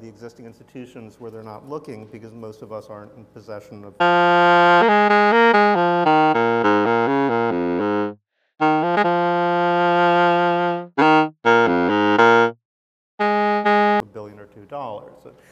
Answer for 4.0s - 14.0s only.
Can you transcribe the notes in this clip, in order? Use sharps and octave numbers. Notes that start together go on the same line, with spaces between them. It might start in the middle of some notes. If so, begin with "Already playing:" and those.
F3
A#3
G#3
G#3
A#3
G#3
F3
D#3
A#2
G#2
A#2
C#3
A#2
F2
G#2
D#3
F3
G#3
F3
C#3
D#3
A#2
F2
G#2
A#2
G#3
G#3